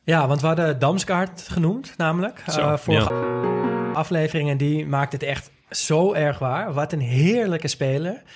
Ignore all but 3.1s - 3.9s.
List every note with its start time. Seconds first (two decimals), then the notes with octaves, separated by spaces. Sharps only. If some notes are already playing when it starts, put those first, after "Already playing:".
Already playing: B2 A#4 C#5
3.22 B2
3.44 F#3 G#4
3.64 A#3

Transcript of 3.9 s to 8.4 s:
aflevering. En die maakt het echt zo erg waar. Wat een heerlijke speler.